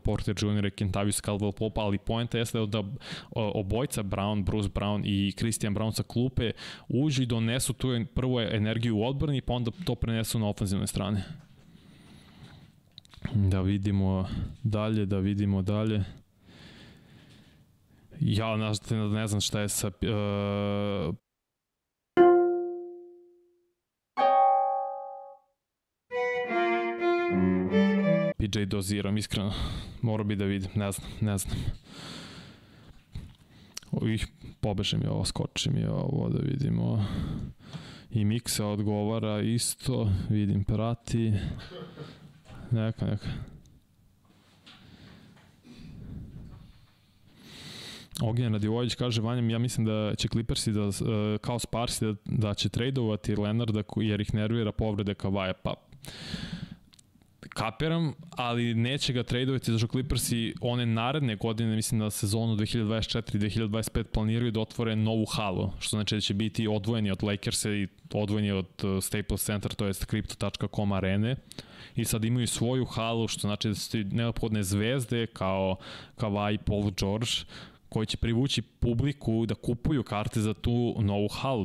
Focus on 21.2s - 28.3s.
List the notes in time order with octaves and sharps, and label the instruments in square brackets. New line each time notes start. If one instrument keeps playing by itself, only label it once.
[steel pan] F4
[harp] C#5 D#5 G5 G#5 C#6
[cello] B4 F#5
A#3 F4
F4
F#2
G3 A4
E3 D5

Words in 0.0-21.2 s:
Porter Jr. Kentavius Caldwell Pope, ali poenta jeste da obojca Brown, Bruce Brown i Christian Brown sa klupe uđu i donesu tu prvo energiju u odbrani, pa onda to prenesu na ofenzivnoj strani. Da vidimo dalje, da vidimo dalje. Ja ne, ne znam šta je sa uh,